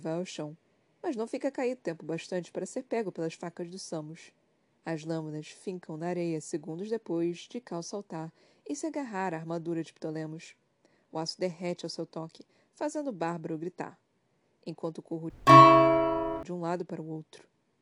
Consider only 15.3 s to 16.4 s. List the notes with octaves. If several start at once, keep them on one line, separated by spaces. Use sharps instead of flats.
C#3 E4